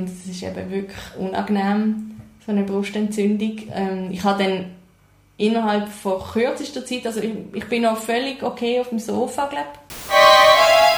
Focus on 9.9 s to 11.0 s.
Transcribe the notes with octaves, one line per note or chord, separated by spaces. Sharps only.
D5 D#5 G5 C6 C#6 B6
E5 F5 G#5